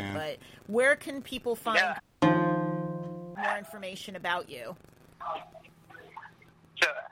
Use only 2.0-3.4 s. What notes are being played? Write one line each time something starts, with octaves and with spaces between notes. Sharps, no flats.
D#3 F3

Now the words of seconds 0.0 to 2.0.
man. But where can people find Yeah.